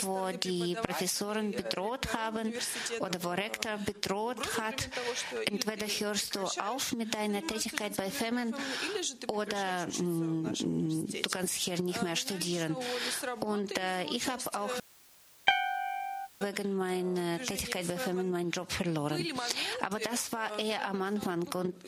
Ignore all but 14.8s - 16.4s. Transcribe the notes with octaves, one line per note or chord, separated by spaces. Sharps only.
F#5 G5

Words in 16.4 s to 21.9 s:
wegen meiner Tätigkeit bei Femen meinen Job verloren. Aber das war eher am Anfang und